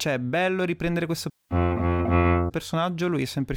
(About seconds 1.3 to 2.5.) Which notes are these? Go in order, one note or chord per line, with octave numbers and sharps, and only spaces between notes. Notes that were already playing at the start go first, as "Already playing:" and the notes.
F2
F2
F2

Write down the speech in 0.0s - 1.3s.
cioè è bello riprendere questo